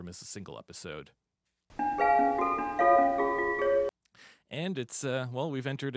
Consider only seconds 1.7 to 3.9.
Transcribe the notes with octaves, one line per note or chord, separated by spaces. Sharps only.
D4
G#4 B4 F5 G#5
C#4
F#4 A4
D4
F4 A4 C#5 F5
C#4
F4 G#4
F4
G#4 C#5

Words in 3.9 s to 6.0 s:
And it's, uh, well, we've entered